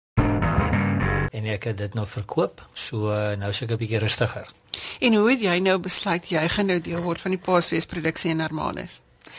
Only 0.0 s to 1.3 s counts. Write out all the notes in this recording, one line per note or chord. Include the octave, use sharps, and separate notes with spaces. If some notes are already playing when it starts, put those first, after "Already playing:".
E1 G#2 D4
G#1 E2
D#2 G#2 C3 D#3
G2 C#3 A#3
F#1 G2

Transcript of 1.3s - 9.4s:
en ek het dit nou verkoop. So uh, nou is ek 'n bietjie rustiger. En hoe het jy nou besluit jy gaan nou deel word van die Paasfees produksie in Hermanus?